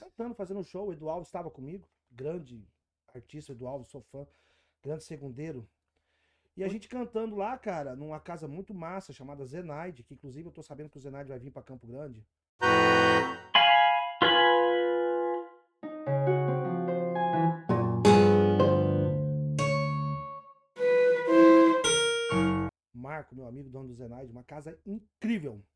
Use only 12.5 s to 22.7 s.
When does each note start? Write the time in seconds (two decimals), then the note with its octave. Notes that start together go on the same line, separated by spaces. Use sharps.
12.62 F2 A2 F#4 B4 A#5 G6
13.55 F5 G#5 B5
14.22 F4 B4 G#5 B5
15.83 D#4
16.06 C#3
16.27 F#4
16.48 C4
16.64 F3
16.88 C5
17.15 G#5
17.33 E3
17.69 F#2 A#2
18.05 G2 F3 B3 G#4
18.59 D2 C5
19.59 C#5
20.78 B4
21.28 E4 C5
21.84 A#4
22.29 F#1 C#6 F6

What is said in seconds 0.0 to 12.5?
Cantando, fazendo um show. O Eduardo estava comigo. Grande artista, Eduardo, sou fã. Grande segundeiro. E a gente cantando lá, cara, numa casa muito massa, chamada Zenaide, que inclusive eu tô sabendo que o Zenaide vai vir pra Campo Grande.